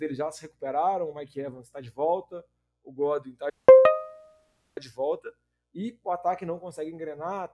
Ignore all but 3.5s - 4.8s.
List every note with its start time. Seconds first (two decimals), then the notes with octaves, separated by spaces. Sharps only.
3.68 C5
3.85 D#5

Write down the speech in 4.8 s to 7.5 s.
de volta, e o ataque não consegue engrenar,